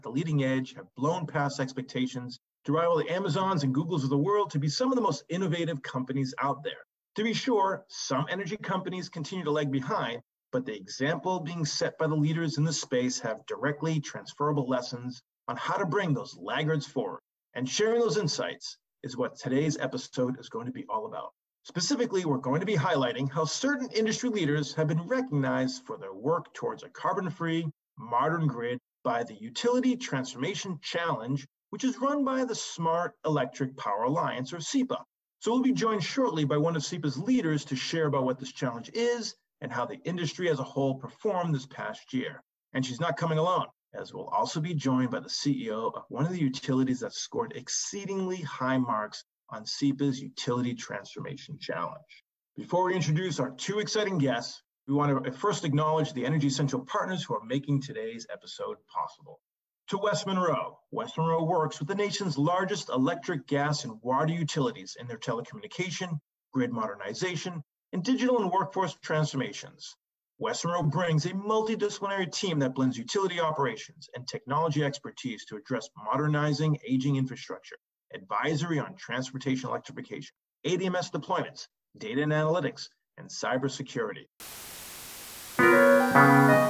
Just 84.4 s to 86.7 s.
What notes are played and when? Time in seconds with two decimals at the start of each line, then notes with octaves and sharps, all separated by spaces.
85.59 B3 F4 A#4
85.72 C#5
86.00 G5
86.15 C#3 B3
86.48 D#5